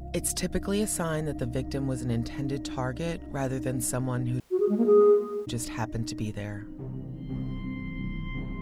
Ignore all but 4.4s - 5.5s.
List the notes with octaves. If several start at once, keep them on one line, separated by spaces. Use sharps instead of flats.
F#4
G#4
G#3
A#3
G#4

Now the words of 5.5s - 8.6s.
just happened to be there.